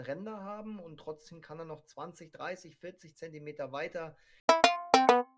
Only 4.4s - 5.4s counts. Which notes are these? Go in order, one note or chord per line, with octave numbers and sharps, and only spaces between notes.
E4
F4
C4
B3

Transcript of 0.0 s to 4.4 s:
Ränder haben und trotzdem kann er noch 20, 30, 40 Zentimeter weiter